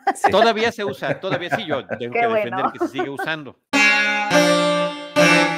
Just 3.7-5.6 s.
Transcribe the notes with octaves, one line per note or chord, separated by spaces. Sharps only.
G#3 C#4
F3 D4
E3 F3 D4